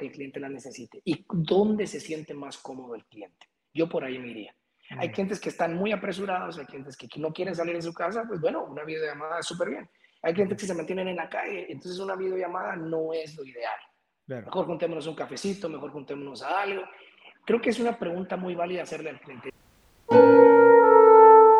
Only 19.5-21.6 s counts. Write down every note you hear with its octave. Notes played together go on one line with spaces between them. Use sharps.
C#4 A#4 B4 A5
A4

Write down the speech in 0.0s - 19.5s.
que el cliente las necesite y dónde se siente más cómodo el cliente. Yo por ahí me iría. Hay clientes que están muy apresurados, hay clientes que no quieren salir de su casa, pues bueno, una videollamada es súper bien. Hay clientes que se mantienen en la calle, entonces una videollamada no es lo ideal. Mejor juntémonos un cafecito, mejor juntémonos a algo. Creo que es una pregunta muy válida hacerle al cliente.